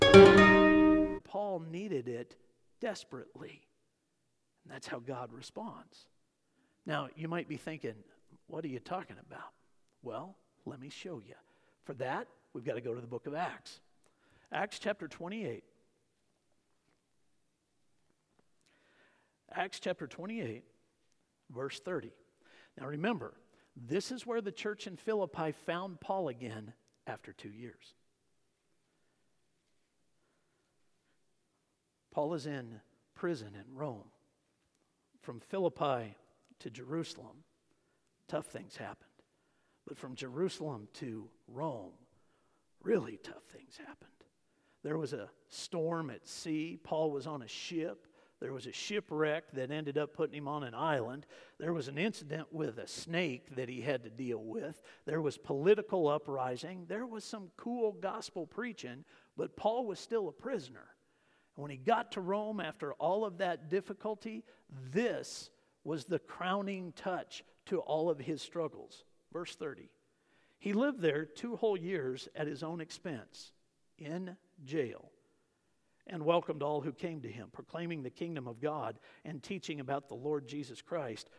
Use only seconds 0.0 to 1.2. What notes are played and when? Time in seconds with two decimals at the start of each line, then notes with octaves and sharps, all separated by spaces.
0.02 C#5
0.14 G3
0.26 F4
0.37 D#4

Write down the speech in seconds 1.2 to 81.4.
Paul needed it desperately. And that's how God responds. Now, you might be thinking, what are you talking about? Well, let me show you. For that, we've got to go to the book of Acts. Acts chapter 28. Acts chapter 28, verse 30. Now remember, this is where the church in Philippi found Paul again after two years. Paul is in prison in Rome. From Philippi to Jerusalem, tough things happened. But from Jerusalem to Rome, really tough things happened. There was a storm at sea. Paul was on a ship There was a shipwreck that ended up putting him on an island. There was an incident with a snake that he had to deal with. There was political uprising. There was some cool gospel preaching, but Paul was still a prisoner. And when he got to Rome after all of that difficulty, this was the crowning touch to all of his struggles. Verse 30. He lived there two whole years at his own expense in jail and welcomed all who came to him, proclaiming the kingdom of God and teaching about the Lord Jesus Christ